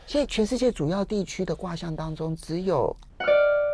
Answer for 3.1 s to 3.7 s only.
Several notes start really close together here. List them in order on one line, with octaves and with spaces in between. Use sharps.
F#5 F6 D5